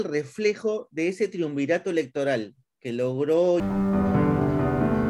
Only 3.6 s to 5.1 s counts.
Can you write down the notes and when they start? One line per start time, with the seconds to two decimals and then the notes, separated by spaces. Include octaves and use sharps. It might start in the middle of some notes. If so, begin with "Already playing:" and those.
Already playing: G2
3.70 G2
3.93 E2
4.14 D3
4.37 C3
4.59 E2
4.81 A3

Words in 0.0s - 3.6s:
reflejo de ese triunvirato electoral que logró